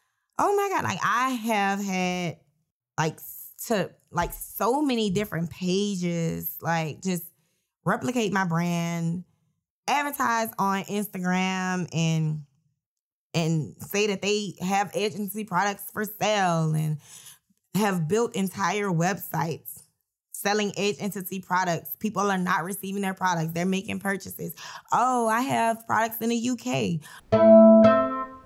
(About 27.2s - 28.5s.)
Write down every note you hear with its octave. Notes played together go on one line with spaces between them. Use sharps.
A3 E4
C4 E5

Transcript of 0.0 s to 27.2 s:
oh my God. Like, I have had, like, to, like, so many different pages, like, just replicate my brand, advertise on Instagram and, and say that they have agency products for sale and have built entire websites selling edge products. People are not receiving their products. They're making purchases. Oh, I have products in the UK.